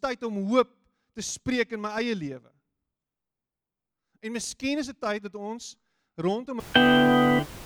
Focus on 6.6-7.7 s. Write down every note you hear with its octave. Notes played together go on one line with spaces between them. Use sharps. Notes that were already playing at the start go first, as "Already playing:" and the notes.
D3 B3 E4 G5